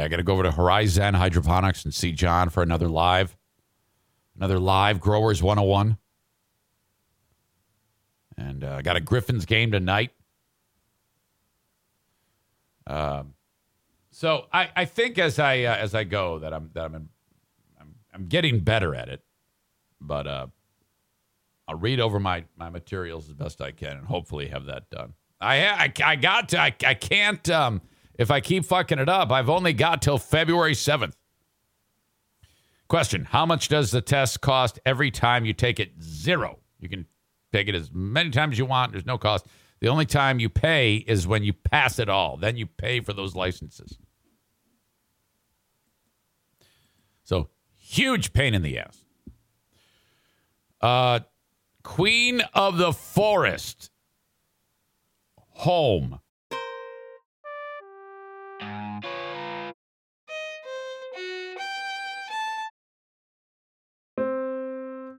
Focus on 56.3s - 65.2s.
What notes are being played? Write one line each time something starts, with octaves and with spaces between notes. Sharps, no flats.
A#4 C5
D5
G4
G#2
F4 B4 C#5
A#5
D#5
C5
F#4
G5
A5
C4